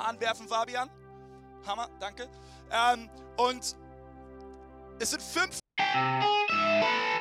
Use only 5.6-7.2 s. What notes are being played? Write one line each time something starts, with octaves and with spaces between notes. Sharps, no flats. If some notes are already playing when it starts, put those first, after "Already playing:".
G#4 G5
C3
G#4
G#2 E5
A4 B4